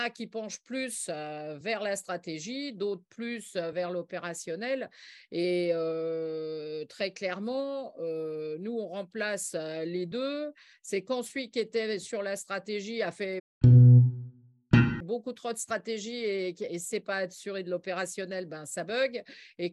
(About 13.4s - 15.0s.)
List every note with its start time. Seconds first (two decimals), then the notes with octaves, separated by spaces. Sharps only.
13.64 B2
14.73 A#2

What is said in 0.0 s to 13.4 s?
as qui penchent plus vers la stratégie, d'autres plus vers l'opérationnel. Et très clairement, nous, on remplace les deux. C'est quand celui qui était sur la stratégie a fait